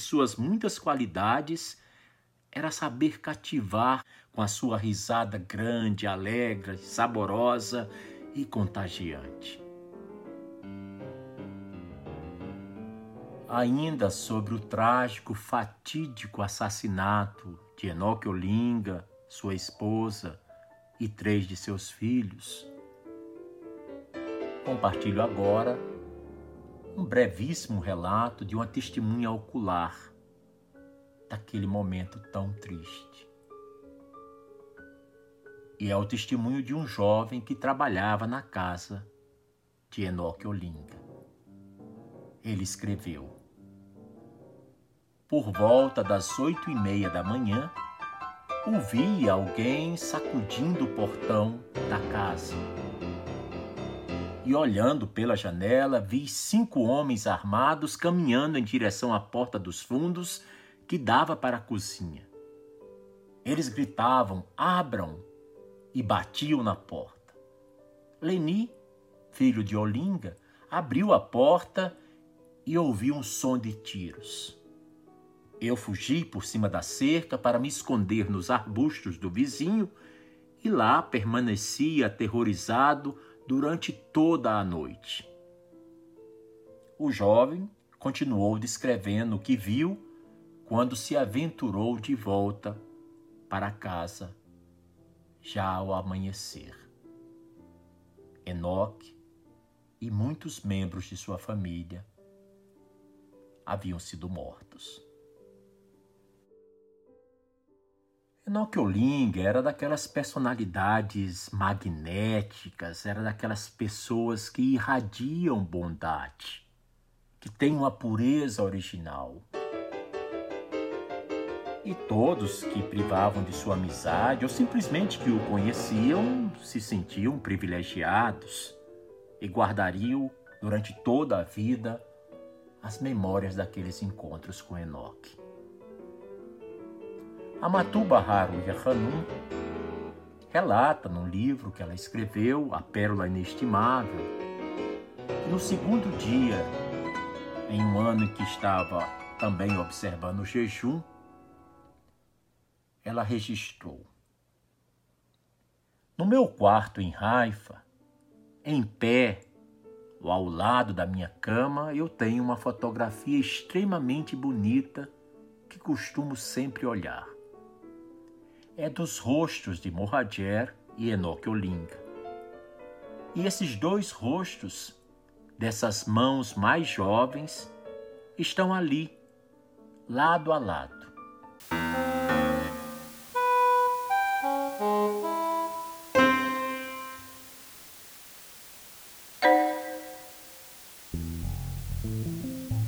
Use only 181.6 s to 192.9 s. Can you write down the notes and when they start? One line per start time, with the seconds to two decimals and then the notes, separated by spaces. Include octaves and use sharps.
181.71 E2
181.93 C4
182.29 D#2
183.35 B4
184.10 G5
184.43 C#4
184.80 G#3
185.23 E4
186.15 C4 C5
189.42 D#4 C5 D5 F#5
191.14 E2
191.43 F1
191.90 E1
192.04 A2
192.26 E3
192.44 C4
192.71 A2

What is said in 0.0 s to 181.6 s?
suas muitas qualidades era saber cativar com a sua risada grande, alegre, saborosa e contagiante. Ainda sobre o trágico, fatídico assassinato de Enoque Olinga, sua esposa e três de seus filhos, compartilho agora um brevíssimo relato de uma testemunha ocular daquele momento tão triste. E é o testemunho de um jovem que trabalhava na casa de Enoque Olinga. Ele escreveu: Por volta das oito e meia da manhã, ouvi alguém sacudindo o portão da casa e olhando pela janela, vi cinco homens armados caminhando em direção à porta dos fundos que dava para a cozinha. Eles gritavam: Abram! e batiam na porta. Leni, filho de Olinga, abriu a porta e ouviu um som de tiros. Eu fugi por cima da cerca para me esconder nos arbustos do vizinho e lá permaneci aterrorizado durante toda a noite. O jovem continuou descrevendo o que viu quando se aventurou de volta para casa, já ao amanhecer. Enoque e muitos membros de sua família haviam sido mortos. Enoque Olinga era daquelas personalidades magnéticas, era daquelas pessoas que irradiam bondade, que têm uma pureza original. E todos que privavam de sua amizade ou simplesmente que o conheciam se sentiam privilegiados e guardariam durante toda a vida as memórias daqueles encontros com Enoque. Amatu Baharu Yahanum relata no livro que ela escreveu, A Pérola Inestimável, que no segundo dia, em um ano em que estava também observando o jejum, ela registrou. No meu quarto em Haifa, em pé, ao lado da minha cama, eu tenho uma fotografia extremamente bonita que costumo sempre olhar é dos rostos de Mohajer e Enoque Olinga. E esses dois rostos, dessas mãos mais jovens, estão ali, lado a lado.